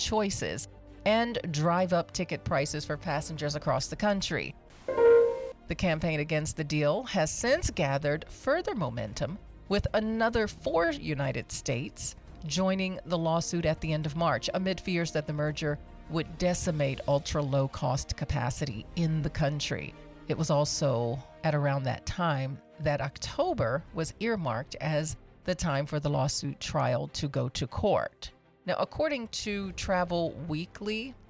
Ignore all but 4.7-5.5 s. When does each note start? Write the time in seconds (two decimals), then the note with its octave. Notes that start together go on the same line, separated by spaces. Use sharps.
4.88 C5
4.97 A#4
5.06 C5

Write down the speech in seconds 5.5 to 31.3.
The campaign against the deal has since gathered further momentum, with another four United States joining the lawsuit at the end of March amid fears that the merger would decimate ultra low cost capacity in the country. It was also at around that time that October was earmarked as the time for the lawsuit trial to go to court. Now, according to Travel Weekly,